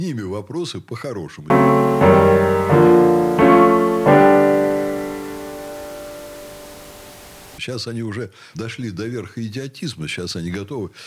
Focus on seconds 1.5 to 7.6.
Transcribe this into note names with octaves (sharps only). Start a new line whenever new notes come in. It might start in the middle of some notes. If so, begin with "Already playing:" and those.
Already playing: C#3 F#3 A3 C4
F#2 D#3 G3
D3 F3 A#3
F3 A3 C#4 F4
D3 G3 B3 D4 G4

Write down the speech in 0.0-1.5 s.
ними вопросы по-хорошему.